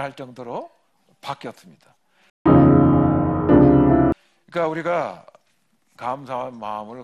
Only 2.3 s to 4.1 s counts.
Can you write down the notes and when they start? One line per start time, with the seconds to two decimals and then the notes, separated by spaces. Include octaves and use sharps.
2.46 F#1 E2 C#3 F3 D#4
3.49 C#2 C3 F3 D4
3.90 E4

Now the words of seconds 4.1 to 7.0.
그러니까 우리가 감사한 마음을